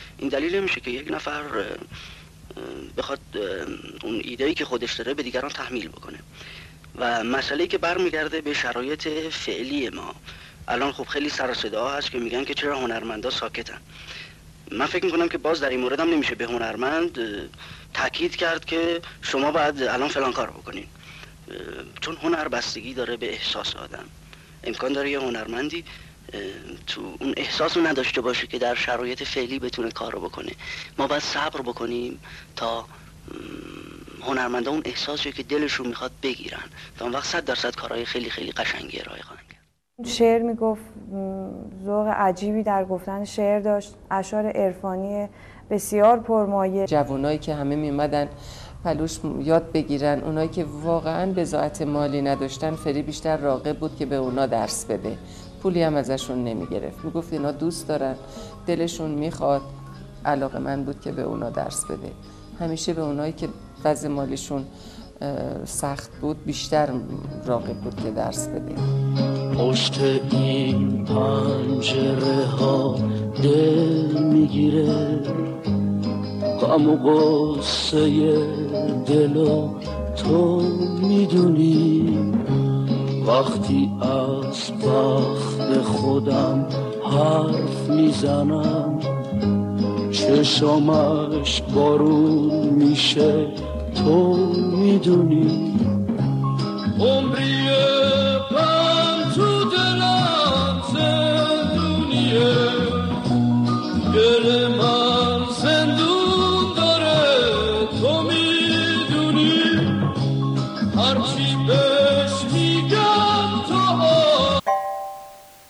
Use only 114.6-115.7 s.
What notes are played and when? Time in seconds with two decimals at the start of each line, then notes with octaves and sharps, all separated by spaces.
114.67 D5 E5 G5 C6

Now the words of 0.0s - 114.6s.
این دلیل نمیشه که یک نفر بخواد اون ایدهی که خودش داره به دیگران تحمیل بکنه. و مسئله که برمیگرده به شرایط فعلی ما. الان خب خیلی سر صدا هست که میگن که چرا هنرمندا ساکتن. من فکر می‌کنم که باز در این مورد هم نمیشه به هنرمند تاکید کرد که شما باید الان فلان کار بکنین. چون هنر بستگی داره به احساس آدم. امکان داره یه هنرمندی تو اون احساس رو نداشته باشه که در شرایط فعلی بتونه کار رو بکنه. ما باید صبر بکنیم تا هنرمنده اون احساسی که دلشون می‌خواد بگیرن. تا اون وقت صد درصد کارهای خیلی خیلی قشنگی ارائه خواهند کرد. شعر می‌گفت ذوق عجیبی در گفتن شعر داشت. اشعار عرفانی بسیار پرمایه. جوانایی که همه میمدن پلوش یاد بگیرن. اونایی که واقعا بزاعت مالی نداشتن فری بیشتر راقب بود که به اونا درس بده. پولی هم ازشون نمی گرفت می‌گفت اینا دوست دارن. دلشون می‌خواد علاقه من بود که به اونا درس بده. همیشه به اونایی که وضع مالیشون سخت بود بیشتر راقب بود که درس بده. پشت این پنجره ها دل می‌گیره. غم و قصه دل تو می‌دونی. وقتی از بخت خودم حرف می‌زنم چشامش بارون میشه تو می‌دونی. عمری